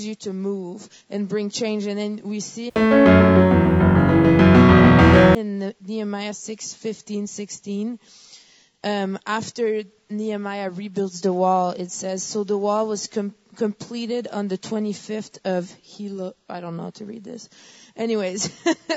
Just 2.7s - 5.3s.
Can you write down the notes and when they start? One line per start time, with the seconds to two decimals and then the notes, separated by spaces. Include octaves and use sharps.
2.76 A3
2.91 C#4
3.06 F#2
3.21 F#2
3.35 F#3
3.51 E2
3.65 E2
3.80 F#1
3.95 C#3
4.09 E3
4.25 E3
4.39 F#2
4.55 B2
4.69 E1
4.84 B2
4.99 E2
5.13 F#3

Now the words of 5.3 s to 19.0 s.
in Nehemiah 6, 15, 16, um, after Nehemiah rebuilds the wall, it says, so the wall was com- completed on the 25th of Hilo, I don't know how to read this. Anyways,